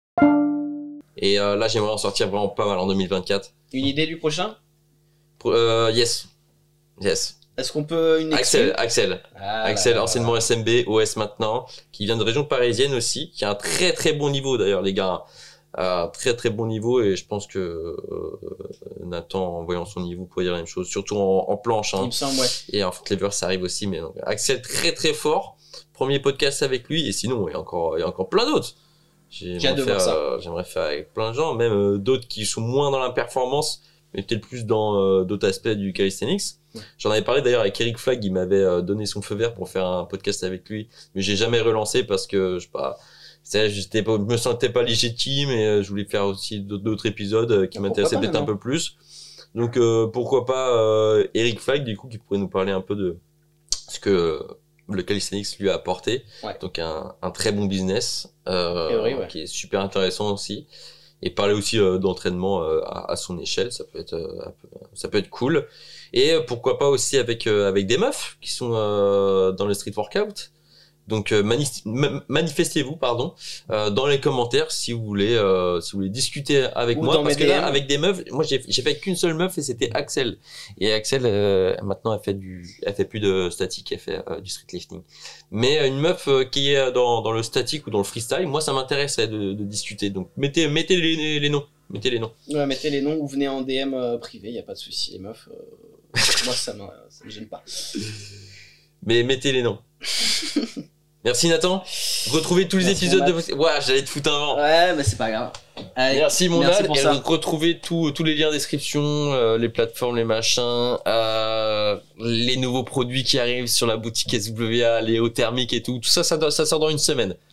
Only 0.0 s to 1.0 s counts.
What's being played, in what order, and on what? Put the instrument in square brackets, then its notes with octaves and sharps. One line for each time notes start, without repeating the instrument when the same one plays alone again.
[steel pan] D4 F5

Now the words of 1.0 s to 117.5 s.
Et là j'aimerais en sortir vraiment pas mal en 2024. Une idée du prochain? Yes, yes. Est-ce qu'on peut une Axel, Axel. Ah, Axel, anciennement SMB, OS maintenant, qui vient de région parisienne aussi, qui a un très très bon niveau d'ailleurs les gars. à très très bon niveau et je pense que euh, Nathan en voyant son niveau pourrait dire la même chose surtout en, en planche Il hein. me semble, ouais. et en foot lever ça arrive aussi mais donc, Axel très très fort premier podcast avec lui et sinon il y a encore il y a encore plein d'autres J'ai j'aimerais faire ça. euh, j'aimerais faire avec plein de gens même euh, d'autres qui sont moins dans la performance mais peut-être plus dans euh, d'autres aspects du calisthenics Ouais. j'en avais parlé d'ailleurs avec Eric Flag il m'avait euh, donné son feu vert pour faire un podcast avec lui mais j'ai jamais relancé parce que je sais pas c'est j'étais pas je me sentais pas légitime et euh, je voulais faire aussi d'autres épisodes qui Ah, m'intéressaient peut-être un peu plus donc pourquoi pas Eric Flag du coup qui pourrait nous parler un peu de ce que le calisthenics lui a apporté Ouais. donc un, un très bon business ouais. qui est super intéressant aussi et parler aussi euh, d'entraînement euh, à, son échelle ça peut être euh, ça peut être cool. Et pourquoi pas aussi avec avec des meufs qui sont dans le street workout donc euh, mani- ma- manifestez-vous pardon euh, dans les commentaires si vous voulez euh, si vous voulez discuter avec Ou moi. parce que là avec des meufs moi j'ai fait qu'une seule meuf et c'était Axel. Et Axel maintenant elle fait du elle fait plus de statique elle fait du street lifting mais une meuf qui est dans dans le statique ou dans le freestyle moi ça m'intéresserait de, de discuter. Donc mettez mettez les, les noms. Mettez les noms. Ouais, mettez les noms ou venez en DM euh, privé, y a pas de souci, les meufs. euh, moi, ça ça me gêne pas. mais mettez les noms merci Nathan retrouvez tous les Merci, épisodes de vos... ouais j'allais te foutre un vent Ouais, mais c'est pas grave. Allez, Merci mon merci pour et ça. retrouvez tous tous les liens en description, euh, les plateformes, les machins, euh, les nouveaux produits qui arrivent sur la boutique SWA, les hauts thermiques et tout. Tout ça, ça, ça sort dans une semaine.